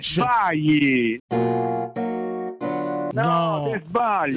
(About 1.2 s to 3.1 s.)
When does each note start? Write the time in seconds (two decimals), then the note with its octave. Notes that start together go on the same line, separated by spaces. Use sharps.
1.31 B2 F#3 A#3 F4 G#4
1.96 F#3 A#3 D#4 F#4
2.61 D3 F#3 B3 D4 F4